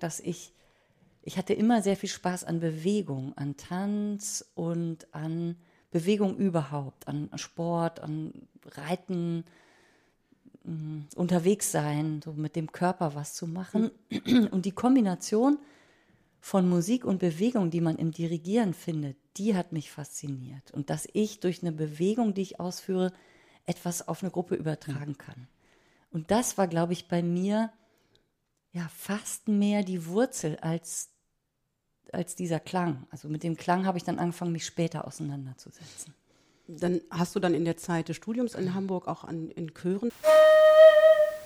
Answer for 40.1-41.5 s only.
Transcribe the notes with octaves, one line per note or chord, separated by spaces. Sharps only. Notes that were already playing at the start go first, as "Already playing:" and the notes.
D#5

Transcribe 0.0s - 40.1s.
dass ich, ich hatte immer sehr viel Spaß an Bewegung, an Tanz und an Bewegung überhaupt, an Sport, an Reiten, Unterwegs sein, so mit dem Körper was zu machen. Und die Kombination von Musik und Bewegung, die man im Dirigieren findet, die hat mich fasziniert. Und dass ich durch eine Bewegung, die ich ausführe, etwas auf eine Gruppe übertragen kann. Und das war, glaube ich, bei mir ja fast mehr die Wurzel als als dieser Klang. Also mit dem Klang habe ich dann angefangen, mich später auseinanderzusetzen. Dann hast du dann in der Zeit des Studiums in Hamburg auch an, in Chören